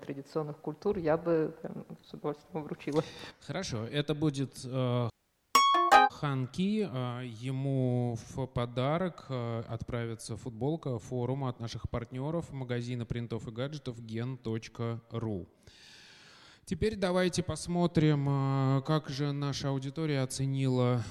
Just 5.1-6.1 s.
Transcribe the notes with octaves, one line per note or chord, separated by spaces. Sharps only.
C#6
F4
C4 G#4 G5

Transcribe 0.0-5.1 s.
традиционных культур, я бы прям, с удовольствием вручила. Хорошо, это будет э,